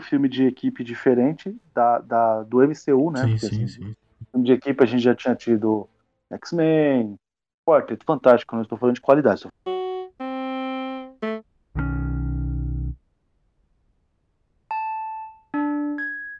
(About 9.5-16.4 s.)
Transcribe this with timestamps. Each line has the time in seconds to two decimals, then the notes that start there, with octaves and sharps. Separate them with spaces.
9.67 F#4
10.20 C4
11.22 A3
11.75 B1 D#3 G3 C#4
14.71 A5
15.54 D4
15.98 G#6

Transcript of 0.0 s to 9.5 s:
filme de equipe diferente da, da, do MCU, né? sim, Porque, sim, assim, sim. de equipe a gente já tinha tido X-Men, Quarteto Fantástico, não estou falando de qualidade, estou